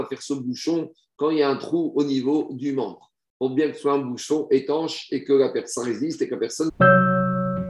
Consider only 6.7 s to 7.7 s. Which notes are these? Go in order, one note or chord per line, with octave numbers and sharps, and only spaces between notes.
C3 F#3 C#5 E6 G6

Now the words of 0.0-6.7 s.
va faire ce bouchon quand il y a un trou au niveau du membre? Pour bien que ce soit un bouchon étanche et que la personne résiste et que la personne